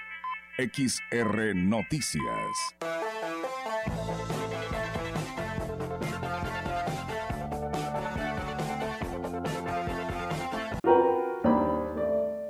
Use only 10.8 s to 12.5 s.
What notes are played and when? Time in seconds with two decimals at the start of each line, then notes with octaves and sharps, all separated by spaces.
10.84 F4 F#4 A#4 B4 G5
11.44 D#2 D4 C5 B5
11.96 A3 D5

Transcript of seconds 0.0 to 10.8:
XR Noticias.